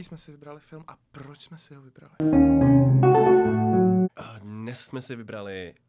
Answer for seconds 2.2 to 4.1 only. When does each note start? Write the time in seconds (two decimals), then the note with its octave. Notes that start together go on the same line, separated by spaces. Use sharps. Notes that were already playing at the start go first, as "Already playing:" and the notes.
Already playing: D#3
2.33 D#2 C#4
2.61 C3 C#4
2.89 C#2
3.03 F#4
3.15 A3 A4
3.26 F#4
3.45 A2
3.73 F#3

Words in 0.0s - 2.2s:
jsme si vybrali film a proč jsme si ho vybrali?